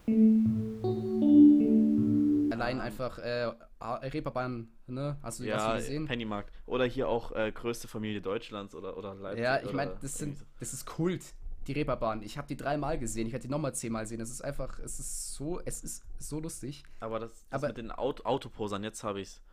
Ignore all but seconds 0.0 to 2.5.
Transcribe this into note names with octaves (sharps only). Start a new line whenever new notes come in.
A3
A2
F#4
D4
A3
A2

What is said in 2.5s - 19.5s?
Allein Ähm. einfach, äh, Reeperbahn, ne? Hast du, hast Ja, du gesehen? Pennymarkt. Oder hier auch äh, größte Familie Deutschlands oder, oder Leipzig. Ja, ich meine, das sind, das ist Kult. Die Reeperbahn. Ich habe die dreimal gesehen. Ich werde die nochmal zehnmal sehen. Es ist einfach, es ist so, es ist so lustig. Aber das, das aber- mit den Aut Autoposern, jetzt habe ich's.